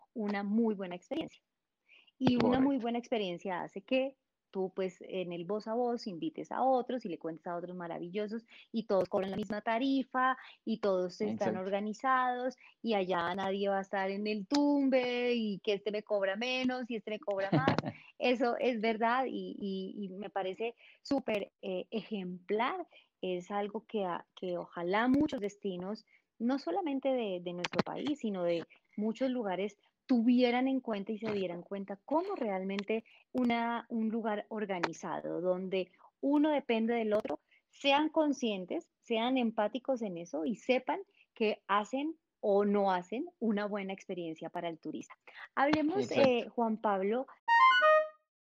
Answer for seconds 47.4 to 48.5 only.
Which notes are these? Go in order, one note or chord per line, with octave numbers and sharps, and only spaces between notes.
A#5
C6
F#6
D#5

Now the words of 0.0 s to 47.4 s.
una muy buena experiencia. Y una muy buena experiencia hace que tú pues en el voz a voz invites a otros y le cuentes a otros maravillosos y todos cobran la misma tarifa y todos están organizados y allá nadie va a estar en el tumbe y que este me cobra menos y este me cobra más. Eso es verdad y, me parece súper eh, ejemplar. Es algo que, que ojalá muchos destinos, no solamente de, de nuestro país, sino de muchos lugares tuvieran en cuenta y se dieran cuenta cómo realmente una, un lugar organizado, donde uno depende del otro, sean conscientes, sean empáticos en eso y sepan que hacen o no hacen una buena experiencia para el turista. Hablemos, eh, Juan Pablo,